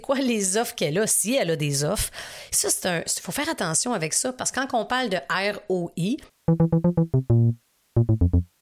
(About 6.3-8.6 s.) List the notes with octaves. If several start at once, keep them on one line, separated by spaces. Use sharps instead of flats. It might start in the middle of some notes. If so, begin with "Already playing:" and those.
E3
E3
E3
F3
E3
C3
A#2
A#2
A2
F2
F2